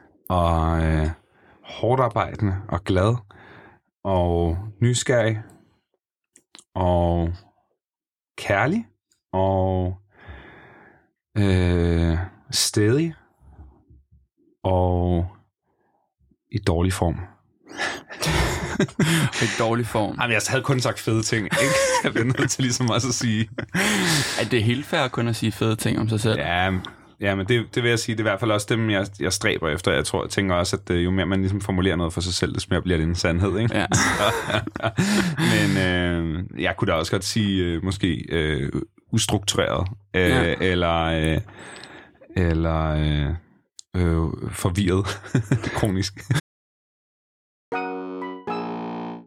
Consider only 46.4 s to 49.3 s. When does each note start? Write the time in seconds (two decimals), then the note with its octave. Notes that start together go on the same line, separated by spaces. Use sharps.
47.72 F#2 A#4 F#5 D#6
48.22 B5
48.47 A#1 G#4 E6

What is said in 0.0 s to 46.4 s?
og øh, hårdt arbejdende og glad og nysgerrig og kærlig og øh, stedig og i dårlig form. I dårlig form. Jamen, jeg havde kun sagt fede ting, ikke? Jeg bliver nødt til ligesom også at sige. Er det helt fair kun at sige fede ting om sig selv? Ja, ja men det, det vil jeg sige, det er i hvert fald også dem, jeg, jeg stræber efter. Jeg tror, jeg tænker også, at øh, jo mere man ligesom formulerer noget for sig selv, desto mere bliver det en sandhed, ikke? Ja. men øh, jeg kunne da også godt sige, øh, måske øh, ustruktureret, øh, ja. eller... Øh, eller øh, øh, forvirret kronisk.